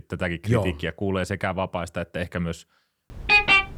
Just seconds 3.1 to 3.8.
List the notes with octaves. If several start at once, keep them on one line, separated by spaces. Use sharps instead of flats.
G#4
G4